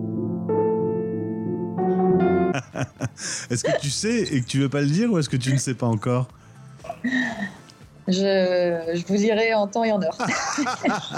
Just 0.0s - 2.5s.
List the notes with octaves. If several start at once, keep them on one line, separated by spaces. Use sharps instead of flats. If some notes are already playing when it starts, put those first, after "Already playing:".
Already playing: A2 F3
F3
A2 A4
F3
A2
F3
F#3 F#4
F#4
F2
F4